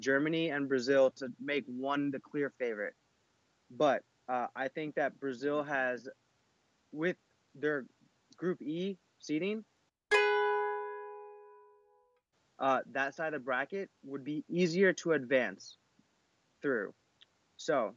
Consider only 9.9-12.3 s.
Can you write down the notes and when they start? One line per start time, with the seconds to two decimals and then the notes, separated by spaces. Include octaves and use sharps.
10.11 G#4 B4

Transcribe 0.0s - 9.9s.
Germany and Brazil to make one the clear favorite. But uh, I think that Brazil has with their Group E seating,